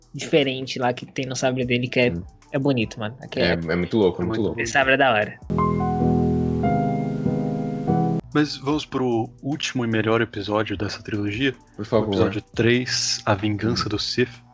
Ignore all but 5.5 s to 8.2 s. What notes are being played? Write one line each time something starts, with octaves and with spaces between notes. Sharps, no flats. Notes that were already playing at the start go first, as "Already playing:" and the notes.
Already playing: E2 B2 G#3
C6
F#5
E2 B2 G#3
C3 D#3 G#3 B3 F5
C3 D#3 G#3 B3
C3 E3 G#3 F#5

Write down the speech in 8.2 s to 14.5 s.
Mas vamos pro último e melhor episódio dessa trilogia. Por favor. O episódio 3, A Vingança do Sith.